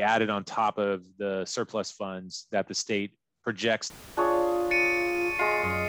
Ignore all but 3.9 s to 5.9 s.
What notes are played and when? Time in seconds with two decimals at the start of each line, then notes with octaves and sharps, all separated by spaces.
4.17 D4 F4 G#4 C#5
4.71 A6 C#7 D#7
5.39 G#3 F4 C7
5.63 F#2 D#5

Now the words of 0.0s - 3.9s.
added on top of the surplus funds that the state projects